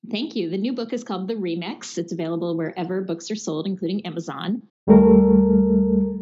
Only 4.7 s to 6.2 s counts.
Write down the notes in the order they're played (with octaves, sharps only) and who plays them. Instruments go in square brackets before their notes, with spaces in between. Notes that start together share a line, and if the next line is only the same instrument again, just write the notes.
[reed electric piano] D#2 G3 A3 A4 A#4